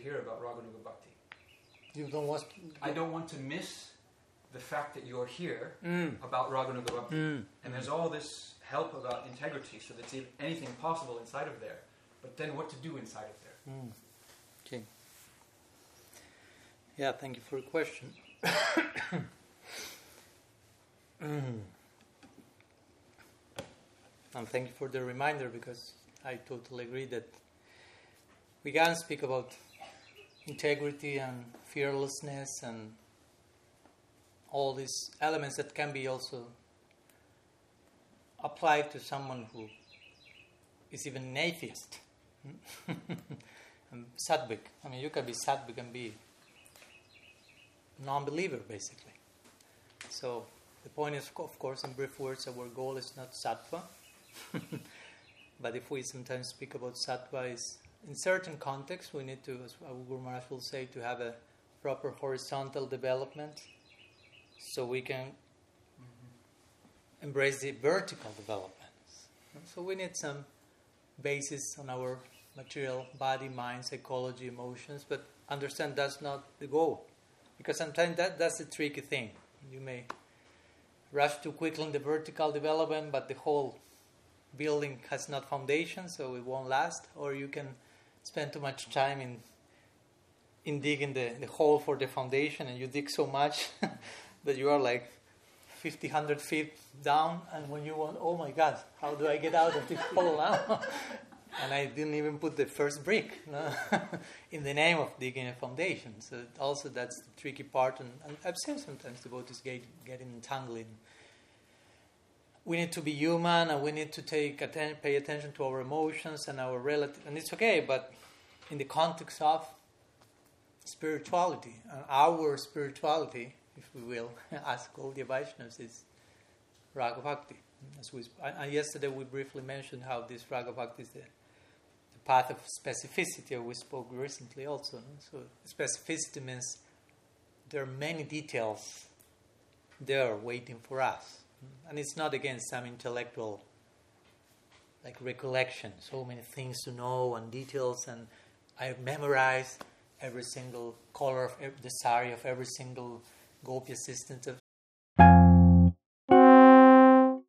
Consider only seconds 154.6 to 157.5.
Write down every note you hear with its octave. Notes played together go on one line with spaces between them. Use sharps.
F2 F5 G#5
C4 F#4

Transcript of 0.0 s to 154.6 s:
here about Raganuga Bhakti. You don't want. I don't want to miss the fact that you're here Mm. about Raganuga Bhakti. Mm. And there's all this help about integrity, so that's anything possible inside of there. But then what to do inside of there? Mm. Okay. Yeah, thank you for your question. Mm. And thank you for the reminder because I totally agree that we can speak about integrity and fearlessness and all these elements that can be also applied to someone who is even an atheist. Sattvik. I mean, you can be Sattvik and be non-believer, basically. So the point is, of course, in brief words, our goal is not sattva. but if we sometimes speak about sattva, is in certain contexts we need to, as Guru Maharaj will say, to have a proper horizontal development, so we can embrace the vertical developments. So we need some basis on our material body, mind, psychology, emotions, but understand that's not the goal. Because sometimes that, that's the tricky thing. You may rush too quickly in the vertical development, but the whole building has not foundation, so it won't last. Or you can spend too much time in in digging the, the hole for the foundation, and you dig so much that you are like 50, 100 feet down, and when you want, oh my God, how do I get out of this hole now? and I didn't even put the first brick no? in the name of digging a foundation. So also that's the tricky part, and, and I've seen sometimes devotees get, getting getting entangled in. We need to be human, and we need to take atten- pay attention to our emotions and our relative, and it's okay. But in the context of spirituality, and our spirituality, if we will, as Gaudiya Vaishnavas, is Raga. As we, and yesterday we briefly mentioned how this Raga is the, the path of specificity. We spoke recently also. no? So specificity means there are many details there waiting for us, and it's not again some intellectual like recollection. So many things to know and details, and I memorize every single color of ev- the sari of every single gopi assistant of